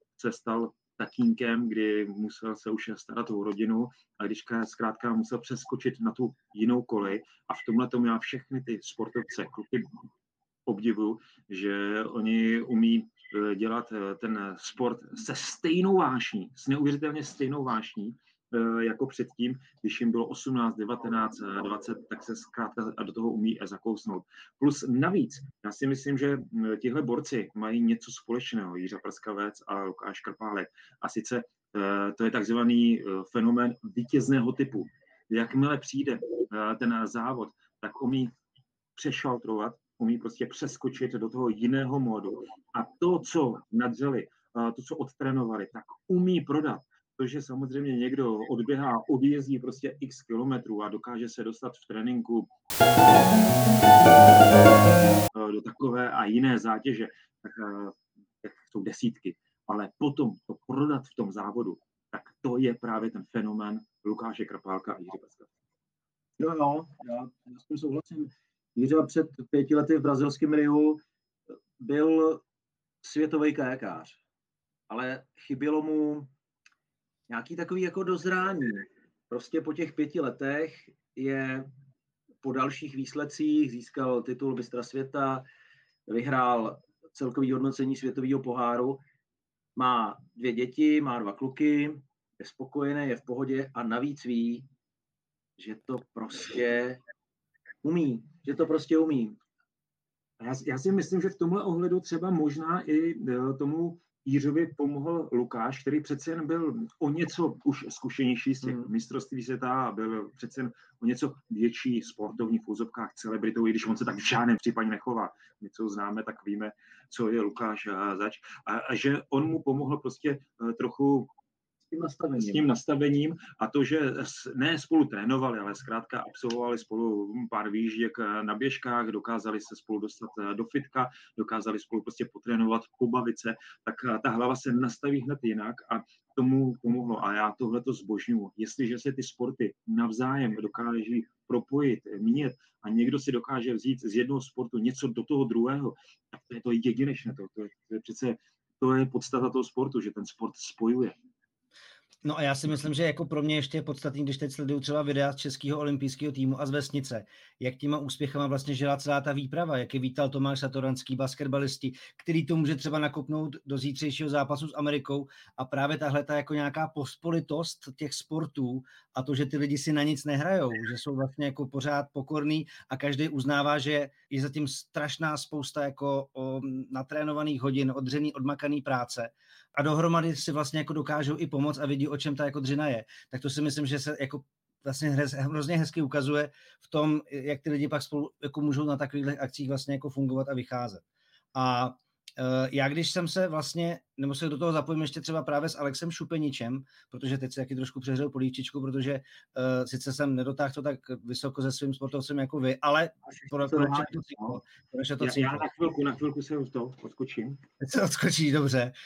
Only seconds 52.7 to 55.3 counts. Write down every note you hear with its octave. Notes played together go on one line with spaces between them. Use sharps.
B2 F5 G#5
B2 F#5 A5
A5
F#3 F5 G#5
A3
B2
A3
G#2 F#5 A5
F3
D5 F#5
G#2
F#5
G#2
F5
G#2 D5
G#2 C#5 F5
F3
G#2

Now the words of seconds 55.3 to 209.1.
do takové a jiné zátěže, tak, tak jsou desítky. Ale potom to prodat v tom závodu, tak to je právě ten fenomén Lukáše Krapálka a Jiří Paska. Jo, jo, já, já s tím souhlasím. Jiří před pěti lety v brazilském Riu byl světový kajakář, ale chybělo mu nějaký takový jako dozrání. Prostě po těch pěti letech je po dalších výsledcích získal titul mistra světa, vyhrál celkový hodnocení světového poháru, má dvě děti, má dva kluky, je spokojený, je v pohodě a navíc ví, že to prostě umí, že to prostě umí. Já, já si myslím, že v tomhle ohledu třeba možná i e, tomu Jířovi pomohl Lukáš, který přece jen byl o něco už zkušenější z těch hmm. mistrovství světa a byl přece jen o něco větší sportovní v úzovkách celebritou, i když on se tak v žádném případě nechová. My, co známe, tak víme, co je Lukáš a zač. A, a že on mu pomohl prostě e, trochu tím nastavením. S tím nastavením a to, že ne spolu trénovali, ale zkrátka absolvovali spolu pár výžděk na běžkách, dokázali se spolu dostat eh, do fitka, dokázali spolu prostě potrénovat, pobavit se, tak eh, ta hlava se nastaví hned jinak a tomu pomohlo. A já tohle to zbožňuji. Jestliže se ty sporty navzájem dokáží propojit, mít a někdo si dokáže vzít z jednoho sportu něco do toho druhého, tak to je to jedinečné. To, to, je, to je přece to je podstata toho sportu, že ten sport spojuje. No a já si myslím, že jako pro mě ještě je podstatný, když teď sleduju třeba videa z českého olympijského týmu a z vesnice, jak těma úspěchama vlastně žila celá ta výprava, jak je vítal Tomáš Satoranský, basketbalisti, který to může třeba nakopnout do zítřejšího zápasu s Amerikou. A právě tahle ta jako nějaká pospolitost těch sportů a to, že ty lidi si na nic nehrajou, že jsou vlastně jako pořád pokorný a každý uznává, že je zatím strašná spousta jako o, natrénovaných hodin, odřený, odmakaný práce. A dohromady si vlastně jako dokážou i pomoct a vidí, o čem ta jako dřina je. Tak to si myslím, že se jako vlastně hrozně hezky ukazuje v tom, jak ty lidi pak spolu jako můžou na takových akcích vlastně jako fungovat a vycházet. A já když jsem se vlastně nebo se do toho zapojím ještě třeba právě s Alexem Šupeničem, protože teď si taky trošku přehřel polívčičku, protože uh, sice jsem nedotáhl to tak vysoko se svým sportovcem jako vy, ale proč to cyklo. to cyklo. Já, já na chvilku, na chvilku se to odskočím. Teď se odskočí, dobře.